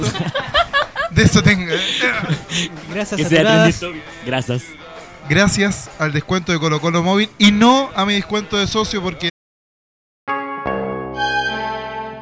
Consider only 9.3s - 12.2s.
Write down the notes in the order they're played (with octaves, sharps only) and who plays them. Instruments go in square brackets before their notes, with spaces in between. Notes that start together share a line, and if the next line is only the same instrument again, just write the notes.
[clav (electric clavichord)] C#4 G#4 C#5
C2 C#5
[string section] G#5 G6
A3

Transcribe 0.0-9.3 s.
descuento. De eso tengo. Gracias trending topic. Gracias. Gracias al descuento de Colo Colo Móvil y no a mi descuento de socio porque